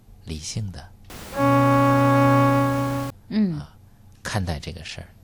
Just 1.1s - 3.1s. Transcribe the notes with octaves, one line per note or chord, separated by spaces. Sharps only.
B2 C#4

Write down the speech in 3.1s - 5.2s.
嗯看待这个事儿